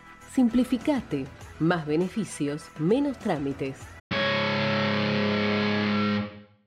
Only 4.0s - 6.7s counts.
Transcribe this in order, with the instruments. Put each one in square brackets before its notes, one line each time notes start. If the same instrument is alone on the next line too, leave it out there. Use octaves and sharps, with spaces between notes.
[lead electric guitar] G#2 C#5